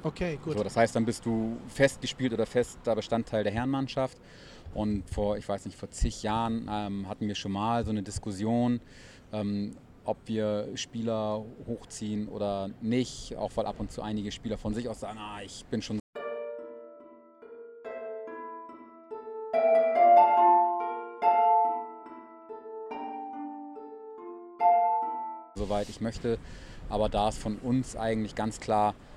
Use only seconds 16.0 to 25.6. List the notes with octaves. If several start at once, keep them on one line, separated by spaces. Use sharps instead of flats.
A#4 D5
E4
E4
A#4
A4 C5 E5
E4
E4
A4
A#4 E5 G5
E5 G5
F4 D5 F5
F5 A5
F4
A#4
A4 F5 A5
E4
E4
A4
D4 G5 A#5
D4
A4
F4
A#4 F5 A5
E4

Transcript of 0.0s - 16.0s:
Okay, gut. So, das heißt, dann bist du fest gespielt oder fester Bestandteil der Herrenmannschaft. Und vor, ich weiß nicht, vor zig Jahren ähm, hatten wir schon mal so eine Diskussion, ähm, ob wir Spieler hochziehen oder nicht. Auch weil ab und zu einige Spieler von sich aus sagen, ah, ich bin schon